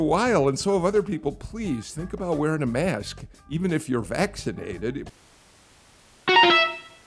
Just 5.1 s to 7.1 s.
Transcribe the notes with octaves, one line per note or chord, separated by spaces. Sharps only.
F#4
A#5
F4
E5